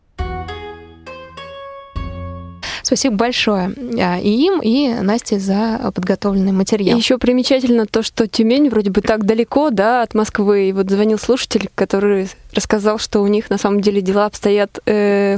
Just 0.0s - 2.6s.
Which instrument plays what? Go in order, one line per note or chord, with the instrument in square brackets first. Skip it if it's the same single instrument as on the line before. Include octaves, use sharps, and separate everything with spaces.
[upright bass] E2 [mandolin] F#4
[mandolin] G#4
C5
C#5
[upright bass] F2 [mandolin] C#5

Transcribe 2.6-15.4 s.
Спасибо большое а, и им, и Насте за подготовленный материал. Еще примечательно то, что Тюмень вроде бы так далеко, да, от Москвы. И вот звонил слушатель, который рассказал, что у них на самом деле дела обстоят э,